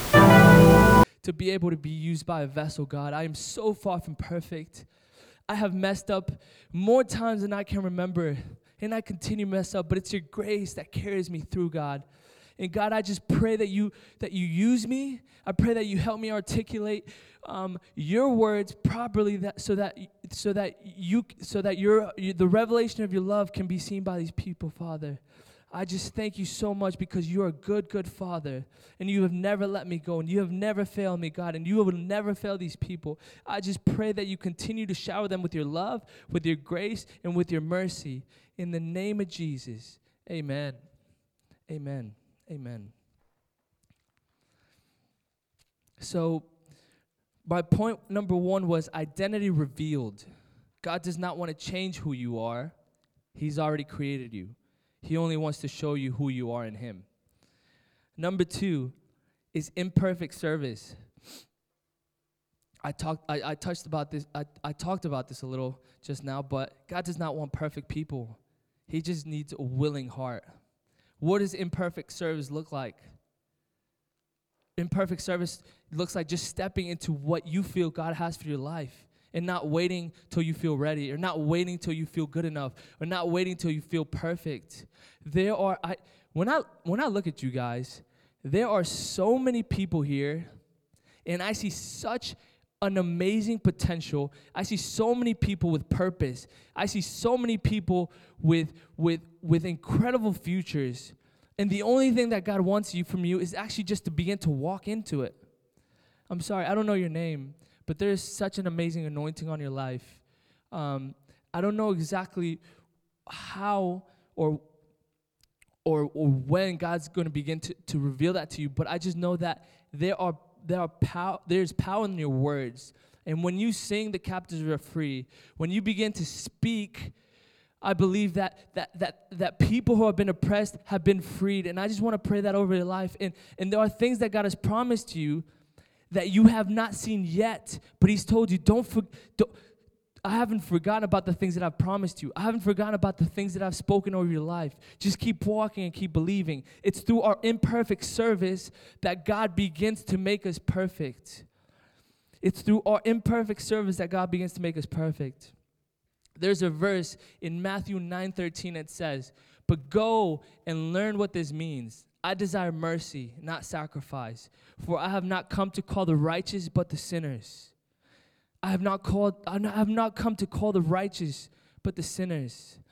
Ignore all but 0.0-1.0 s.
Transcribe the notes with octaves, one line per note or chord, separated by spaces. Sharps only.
B1 A2 E3 G3 D5
B4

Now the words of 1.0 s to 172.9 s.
to be able to be used by a vessel, God. I am so far from perfect. I have messed up more times than I can remember, and I continue to mess up, but it's your grace that carries me through, God. And God, I just pray that you that you use me. I pray that you help me articulate um, your words properly, that so that so that you so that your the revelation of your love can be seen by these people, Father. I just thank you so much because you're a good, good Father, and you have never let me go, and you have never failed me, God, and you will never fail these people. I just pray that you continue to shower them with your love, with your grace, and with your mercy. In the name of Jesus, amen. Amen. Amen. So, my point number one was identity revealed. God does not want to change who you are, He's already created you. He only wants to show you who you are in Him. Number two is imperfect service. I talked I, I touched about this I, I talked about this a little just now, but God does not want perfect people. He just needs a willing heart. What does imperfect service look like? Imperfect service looks like just stepping into what you feel God has for your life and not waiting till you feel ready or not waiting till you feel good enough or not waiting till you feel perfect. There are I when I when I look at you guys, there are so many people here and I see such an amazing potential. I see so many people with purpose. I see so many people with with with incredible futures. And the only thing that God wants you from you is actually just to begin to walk into it. I'm sorry, I don't know your name, but there is such an amazing anointing on your life. Um, I don't know exactly how or or, or when God's going to begin to, to reveal that to you, but I just know that there are there are pow- there's power in your words. And when you sing, the captives are free. When you begin to speak, I believe that that that that people who have been oppressed have been freed. And I just want to pray that over your life. And and there are things that God has promised you that you have not seen yet, but He's told you, don't, for, don't I haven't forgotten about the things that I've promised you. I haven't forgotten about the things that I've spoken over your life. Just keep walking and keep believing. It's through our imperfect service that God begins to make us perfect. It's through our imperfect service that God begins to make us perfect. There's a verse in Matthew 9:13 that says, "But go and learn what this means. I desire mercy, not sacrifice, for I have not come to call the righteous but the sinners." I have not called I have not come to call the righteous but the sinners.